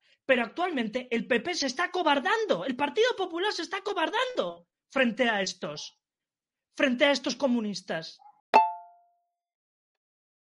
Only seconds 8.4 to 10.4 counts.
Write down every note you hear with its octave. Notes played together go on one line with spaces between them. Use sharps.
F5 A5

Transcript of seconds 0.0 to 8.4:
Pero actualmente el PP se está cobardando, el Partido Popular se está cobardando frente a estos, frente a estos comunistas.